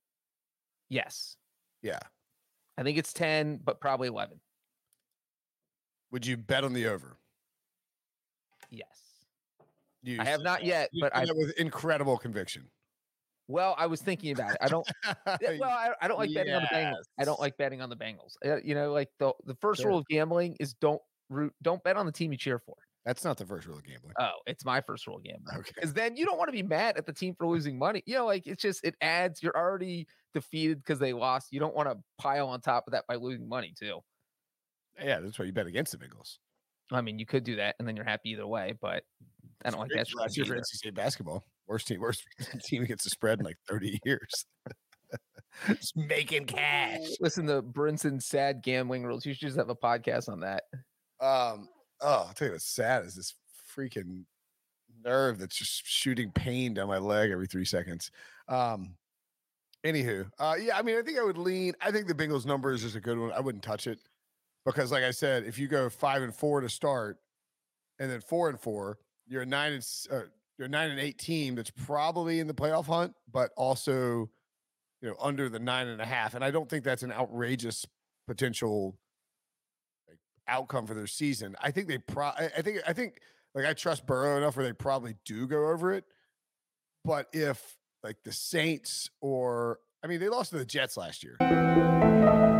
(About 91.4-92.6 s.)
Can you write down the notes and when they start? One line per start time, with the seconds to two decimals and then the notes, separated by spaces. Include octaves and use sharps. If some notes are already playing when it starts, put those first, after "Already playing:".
Already playing: E3 C4 F#5
91.51 E3
91.76 E3
92.02 A3 E5
92.22 D#5
92.27 A3 E5
92.43 E5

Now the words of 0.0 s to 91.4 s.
yes, Yeah. I think it's ten, but probably eleven. Would you bet on the over? Yes. You, I have not yet, but I with incredible conviction. well, I was thinking about it. I don't. Well, I, I don't like betting on the Bengals. I don't like betting on the Bengals. Uh, you know, like the the first Sure. rule of gambling is don't root, don't bet on the team you cheer for. That's not the first rule of gambling. Oh, it's my first rule of gambling. Okay. because then you don't want to be mad at the team for losing money. You know, like it's just it adds. You're already defeated because they lost. You don't want to pile on top of that by losing money too. Yeah, that's why you bet against the Bengals. I mean, you could do that and then you're happy either way. But I don't like that. Last year strategy for. NC State basketball, worst team, worst team against the spread in like 30 years. Just making cash. Listen to Brinson's sad gambling rules. You should just have a podcast on that. Um, oh, I'll tell you what's sad is this freaking nerve that's just shooting pain down my leg every three seconds. Um, anywho, uh, yeah, I mean, I think I would lean. I think the Bengals numbers is just a good one. I wouldn't touch it because, like I said, if you go five and four to start, and then four and four, you're a nine and uh, you're a nine and eight team that's probably in the playoff hunt, but also, you know, under the nine and a half. And I don't think that's an outrageous potential outcome for their season. I think they pro. I think I think like I trust Burrow enough where they probably do go over it. But if like the Saints or I mean they lost to the Jets last year,